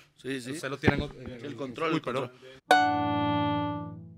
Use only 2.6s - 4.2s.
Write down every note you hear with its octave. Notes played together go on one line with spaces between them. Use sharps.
F#2 A2 E3 D4 F#5